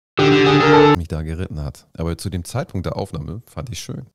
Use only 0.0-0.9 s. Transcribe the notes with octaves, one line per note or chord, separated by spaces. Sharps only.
D3 G4
D3
D3 G#4
D3 A#4
A4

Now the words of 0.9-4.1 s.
mich da geritten hat. Aber zu dem Zeitpunkt der Aufnahme fand ich schön.